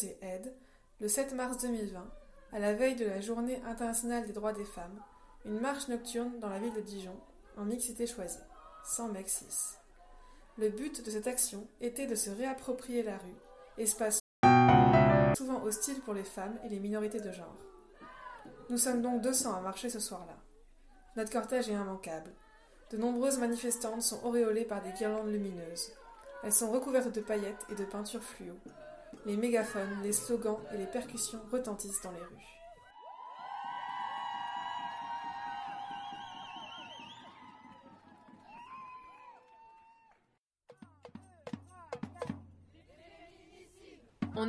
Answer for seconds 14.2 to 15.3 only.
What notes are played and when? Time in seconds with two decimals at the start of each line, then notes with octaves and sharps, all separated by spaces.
14.43 B2 G5
14.68 C#2 F#5
14.93 C#2 E5
15.10 D5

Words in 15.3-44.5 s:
souvent hostile pour les femmes et les minorités de genre. Nous sommes donc 200 à marcher ce soir-là. Notre cortège est immanquable. De nombreuses manifestantes sont auréolées par des guirlandes lumineuses. Elles sont recouvertes de paillettes et de peintures fluo. Les mégaphones, les slogans et les percussions retentissent dans les rues. On